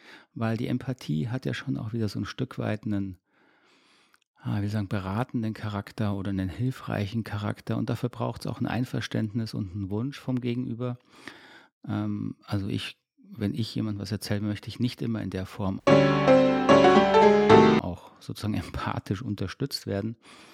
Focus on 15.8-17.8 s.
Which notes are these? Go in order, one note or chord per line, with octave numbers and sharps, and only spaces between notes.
D2 D3 G3 C#4 C#5
C4 C5
D2 D3 G3 C#4 C#5
F#4
G3 G4
A4
G#3 G#4
C2 C3 D#3 F#3 A3 A4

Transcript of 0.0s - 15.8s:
Weil die Empathie hat ja schon auch wieder so ein Stück weit einen ah, wie sagen, beratenden Charakter oder einen hilfreichen Charakter. Und dafür braucht es auch ein Einverständnis und einen Wunsch vom Gegenüber. Ähm, also ich, wenn ich jemand was erzählen möchte, ich nicht immer in der Form